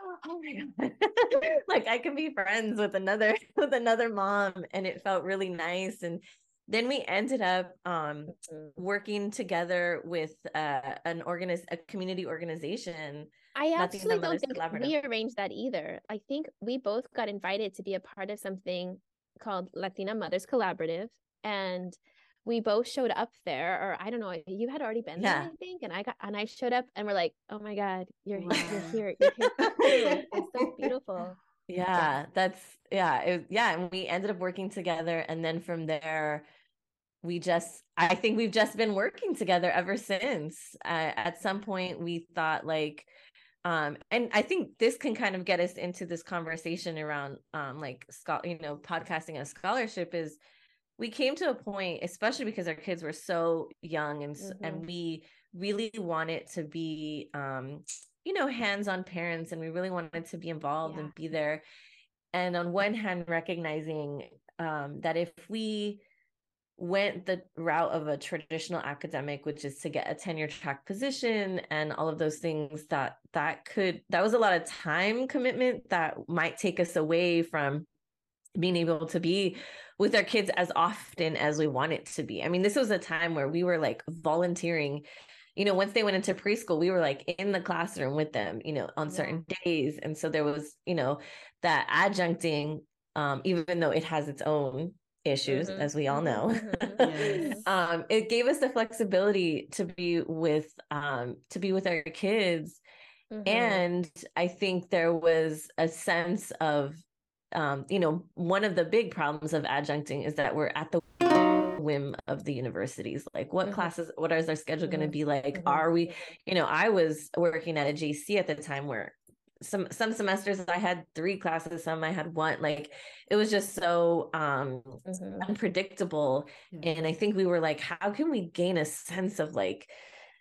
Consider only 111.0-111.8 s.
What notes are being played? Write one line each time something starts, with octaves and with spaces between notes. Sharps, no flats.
F#3 D#4 F4 F#4